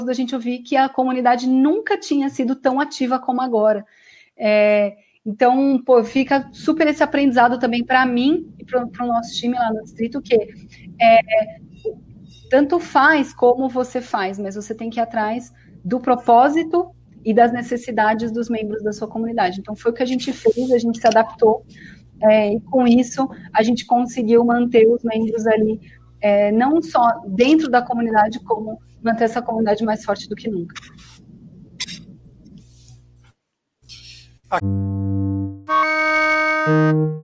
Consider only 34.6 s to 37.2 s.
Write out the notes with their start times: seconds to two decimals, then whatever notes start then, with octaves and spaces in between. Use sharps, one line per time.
34.61 G2
35.68 D#4 C#6
35.83 C#7
36.66 D#3